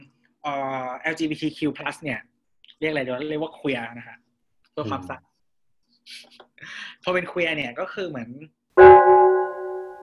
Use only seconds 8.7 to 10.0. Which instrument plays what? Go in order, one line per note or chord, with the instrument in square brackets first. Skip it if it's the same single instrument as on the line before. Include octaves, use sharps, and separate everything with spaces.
[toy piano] F#4 C5 D5 F5 G5 G#5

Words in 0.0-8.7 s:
เอ่ อ LGBTQ+ เนี่ย เรียกอะไรเดี๋ยวเรียกว่า queer นะฮะ เพื่อความอืมสัตย์ พอเป็น queer เนี่ยก็คือเหมือน